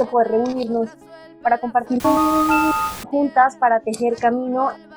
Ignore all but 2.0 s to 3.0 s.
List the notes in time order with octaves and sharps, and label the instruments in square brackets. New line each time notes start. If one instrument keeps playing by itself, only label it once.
[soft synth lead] C#4 [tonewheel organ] D#4 [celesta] D#5 A5 C#6
[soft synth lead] D#6
[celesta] A5 F6 E7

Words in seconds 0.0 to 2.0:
poder reunirnos para compartir